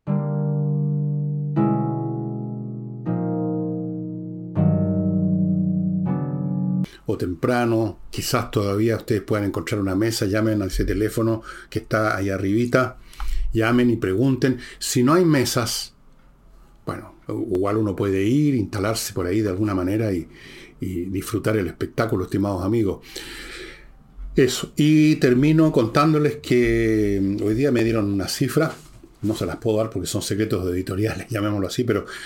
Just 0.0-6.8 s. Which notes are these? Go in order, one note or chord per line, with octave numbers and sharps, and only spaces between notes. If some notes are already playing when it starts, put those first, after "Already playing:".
D3 G3 A#3
B2 G#3 C#4 E4
A#2 F3 A#3 D#4
G2 D#3 F#3
C#3 F#3 B3 D4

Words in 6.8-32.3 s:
o temprano, quizás todavía ustedes puedan encontrar una mesa, llamen a ese teléfono que está ahí arribita llamen y pregunten. Si no hay mesas, bueno, igual uno puede ir, instalarse por ahí de alguna manera y, disfrutar el espectáculo, estimados amigos. Eso. Y termino contándoles que mm, hoy día me dieron una cifra. No se las puedo dar porque son secretos de editoriales, llamémoslo así, pero